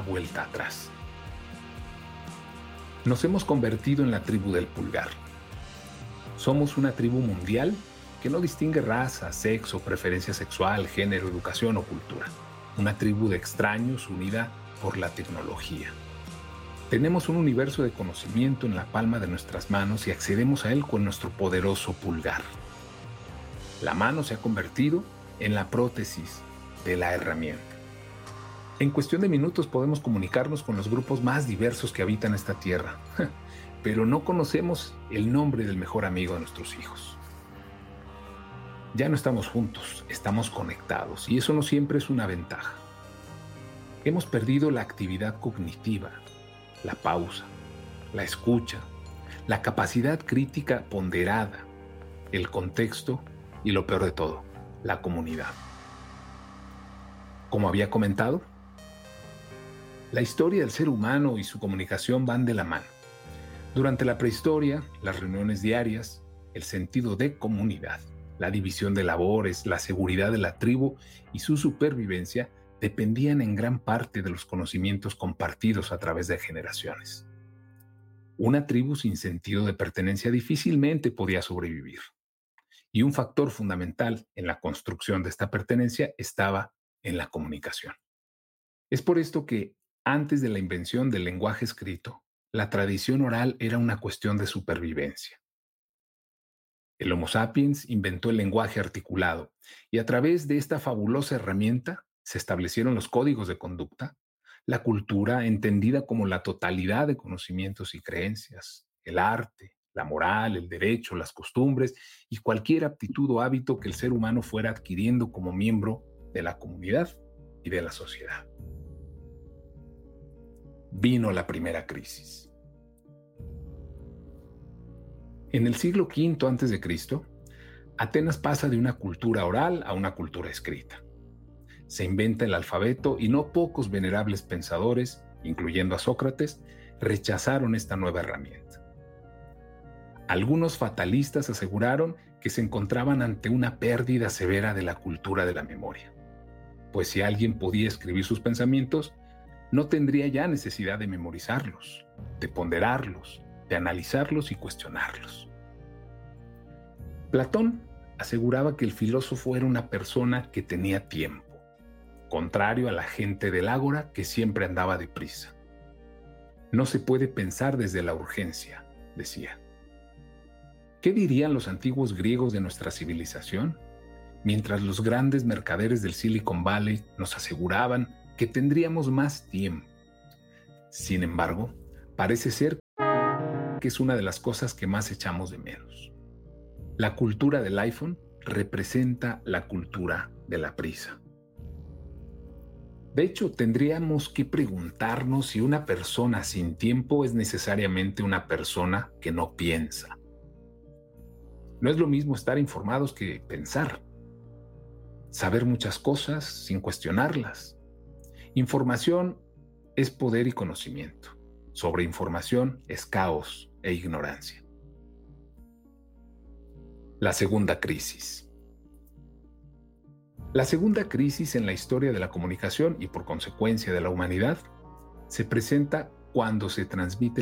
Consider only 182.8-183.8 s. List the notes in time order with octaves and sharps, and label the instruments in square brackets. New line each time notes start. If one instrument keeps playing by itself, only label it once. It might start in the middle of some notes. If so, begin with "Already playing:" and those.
[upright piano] C#3 [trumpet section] D#4 G#4 D#5
[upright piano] B2
C#3
D#3
C#3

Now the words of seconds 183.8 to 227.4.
que es una de las cosas que más echamos de menos. La cultura del iPhone representa la cultura de la prisa. De hecho, tendríamos que preguntarnos si una persona sin tiempo es necesariamente una persona que no piensa. No es lo mismo estar informados que pensar. Saber muchas cosas sin cuestionarlas. Información es poder y conocimiento. Sobre información es caos e ignorancia. La segunda crisis. La segunda crisis en la historia de la comunicación y por consecuencia de la humanidad se presenta cuando se transmite